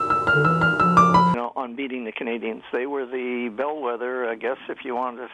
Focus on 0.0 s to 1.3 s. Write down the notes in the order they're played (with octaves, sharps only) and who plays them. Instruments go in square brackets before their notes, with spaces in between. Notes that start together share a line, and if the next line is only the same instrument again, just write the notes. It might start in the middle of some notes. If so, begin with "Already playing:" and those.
Already playing: [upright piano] E6
E6
F6
[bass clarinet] D3
[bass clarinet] E3 [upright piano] E6
[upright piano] F6
[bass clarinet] F3 [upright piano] E6
[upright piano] D6
B5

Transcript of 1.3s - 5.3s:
know, on beating the Canadiens. They were the bellwether, I guess, if you wanted to